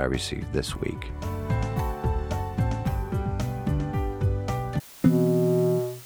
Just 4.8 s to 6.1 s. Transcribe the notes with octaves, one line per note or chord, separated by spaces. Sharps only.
B2 E3 B3 C4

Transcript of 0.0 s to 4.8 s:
I received this week.